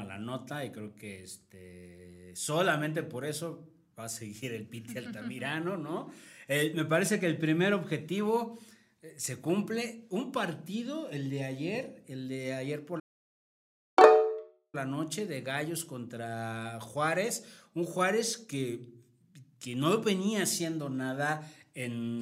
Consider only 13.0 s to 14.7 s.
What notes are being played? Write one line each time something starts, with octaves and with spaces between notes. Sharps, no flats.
F#4 A4 D#5